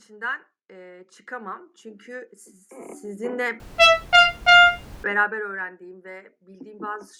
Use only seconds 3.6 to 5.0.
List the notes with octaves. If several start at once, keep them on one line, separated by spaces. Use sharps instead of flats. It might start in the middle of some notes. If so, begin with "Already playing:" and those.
E5
F5
F5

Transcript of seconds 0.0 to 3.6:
içinden e, çıkamam. Çünkü siz, sizinle